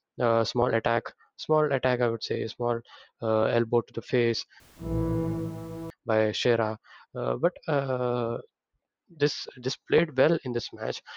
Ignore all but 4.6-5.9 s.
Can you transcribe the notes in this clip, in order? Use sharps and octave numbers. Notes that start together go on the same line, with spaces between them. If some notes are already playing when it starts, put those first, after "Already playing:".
A#1 A2 E3
E3